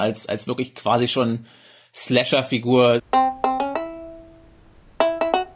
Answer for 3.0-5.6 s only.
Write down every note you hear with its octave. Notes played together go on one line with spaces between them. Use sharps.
C4
C4
C#4
E4
E4
E4
F#4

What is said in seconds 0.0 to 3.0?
als, als wirklich quasi schon Slasher-Figur